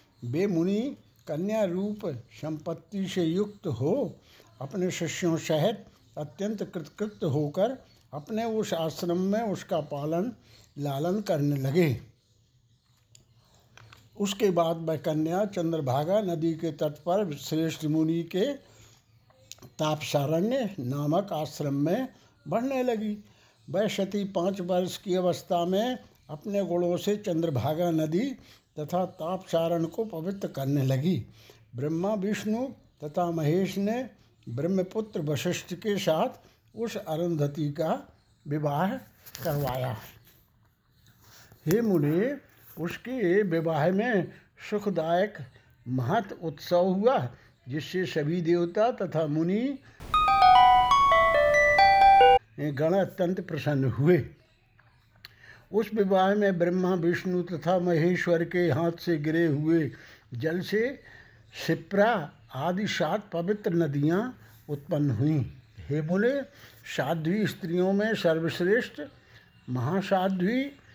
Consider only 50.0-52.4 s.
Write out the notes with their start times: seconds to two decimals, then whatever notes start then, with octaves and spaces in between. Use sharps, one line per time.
50.14 D#6
50.28 G5
50.42 F#5
50.55 B5
50.91 C#6
51.12 E5
51.34 D5
51.54 B6
51.79 G5
52.01 G5
52.21 B4